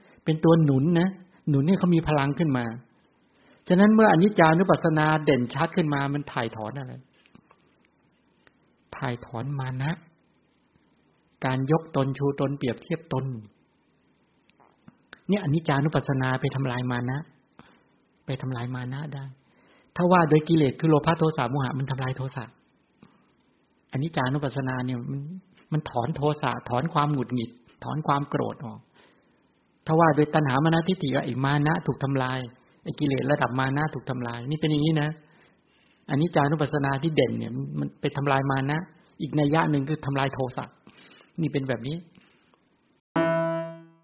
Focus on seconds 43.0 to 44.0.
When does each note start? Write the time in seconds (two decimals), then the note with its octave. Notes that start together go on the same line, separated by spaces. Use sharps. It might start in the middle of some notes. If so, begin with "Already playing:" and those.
43.16 E3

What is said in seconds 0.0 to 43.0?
เป็นตัวหนุนนะหนุนให้เขามีพลังขึ้นมาฉะนั้นเมื่ออนิจจานุปัสสนาเด่นชัดขึ้นมามันถ่ายถอนอะไรถ่ายถอนมานะการยกตนชูตนเปรียบเทียบตนเนี่ยอนิจจานุปัสสนาไปทำลายมานะไปทำลายมานะได้ถ้าว่าโดยกิเลสคือโลภะโทสะโมหะมันทำลายโทสะอันิจจานุปัสสนาเนี่ยมันมันถอนโทสะถอนความหงุดหงิดถอนความโกรธออกถ้าว่าโดยตัณหามานะทิฏฐิไอ้มานะถูกทำลายไอ้กิเลสระดับมานะถูกทำลาย นี่เป็นอย่างนี้นะอันนี้จานุปัสสนาที่เด่นเนี่ย มันไปทำลายมานะอีกในยะหนึ่งคือทำลายโทสะนี่เป็นแบบนี้